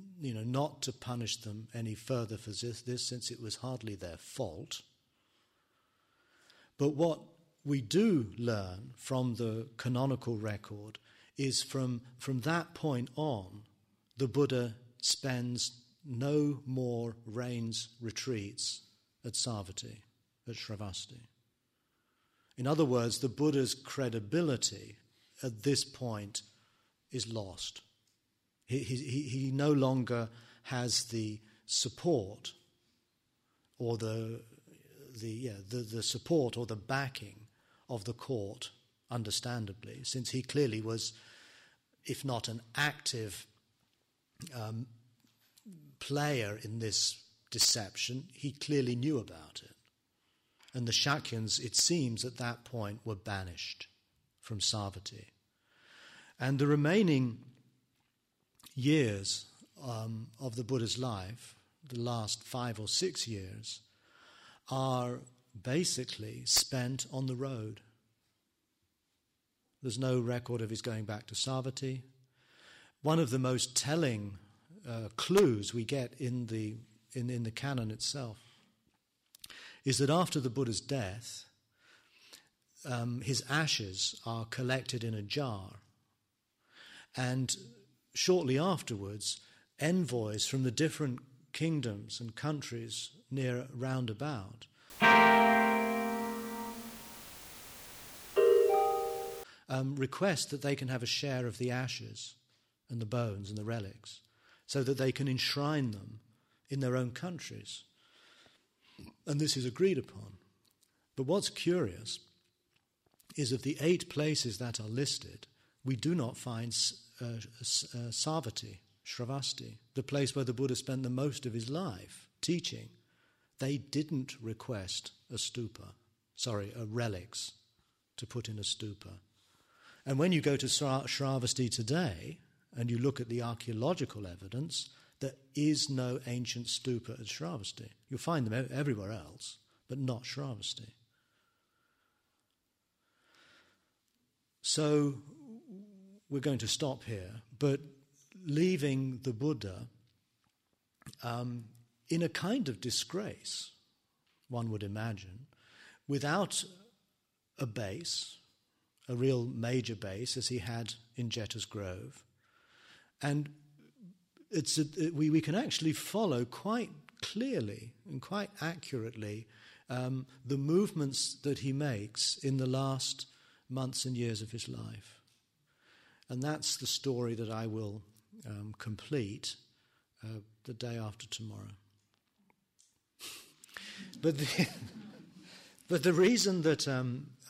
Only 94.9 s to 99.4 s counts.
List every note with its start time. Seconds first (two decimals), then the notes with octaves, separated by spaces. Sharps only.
95.02 A3 A#3 C4 G4 A#4 C5
98.36 G4 G#4 A#4 C5 D#5 C6
98.69 G5 D#6